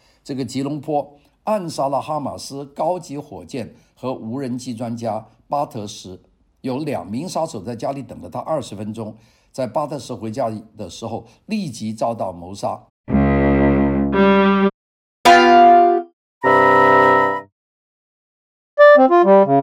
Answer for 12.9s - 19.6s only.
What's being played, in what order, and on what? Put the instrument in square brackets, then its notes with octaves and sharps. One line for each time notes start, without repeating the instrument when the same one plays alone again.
[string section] C#2
G3
[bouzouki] B3 F4 G4 F5
[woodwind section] G2 C3 E5 A#5 B5
[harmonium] D5
C4
F4
G3
C#3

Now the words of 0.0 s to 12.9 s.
这个吉隆坡暗杀了哈马斯高级火箭和无人机专家巴特什，有两名杀手在家里等了他二十分钟，在巴特什回家的时候立即遭到谋杀。